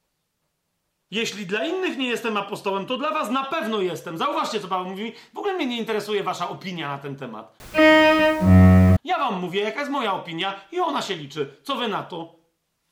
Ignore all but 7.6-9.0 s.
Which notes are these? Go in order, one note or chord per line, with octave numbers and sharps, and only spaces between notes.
D#4
F#2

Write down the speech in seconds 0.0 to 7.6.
Jeśli dla innych nie jestem apostołem, to dla was na pewno jestem. Zauważcie, co Paweł mówi. W ogóle mnie nie interesuje wasza opinia na ten temat.